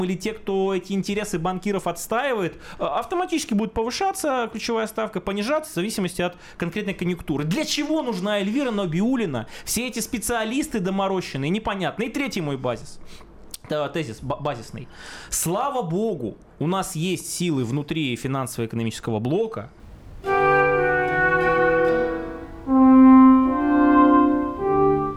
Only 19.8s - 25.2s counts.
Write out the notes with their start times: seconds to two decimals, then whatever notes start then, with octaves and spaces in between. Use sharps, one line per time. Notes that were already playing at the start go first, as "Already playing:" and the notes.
20.24 D3 B3 G4 F5
20.75 F#4
21.08 E3
21.41 B2 C#5 G5
21.85 A#3 C#4 E4
22.67 C4
23.44 C4 D4 F4 C5
24.58 D2 G4